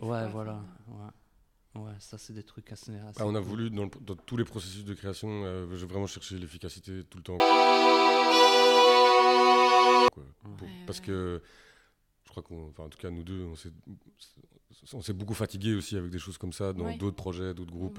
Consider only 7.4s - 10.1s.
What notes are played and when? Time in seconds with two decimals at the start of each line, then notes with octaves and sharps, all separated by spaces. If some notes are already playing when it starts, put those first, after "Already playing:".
Already playing: B3 E4 G4
8.31 B4
8.84 B3 F#4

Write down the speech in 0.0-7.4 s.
Ouais, voilà. Ouais. Ouais, ça, c'est des trucs assez. assez bah, on a voulu, dans, le- dans tous les processus de création, euh, j'ai vraiment cherché l'efficacité tout le temps.